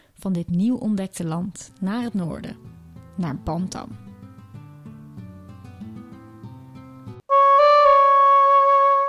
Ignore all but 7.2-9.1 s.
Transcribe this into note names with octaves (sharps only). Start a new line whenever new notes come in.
C#5
D5
C#5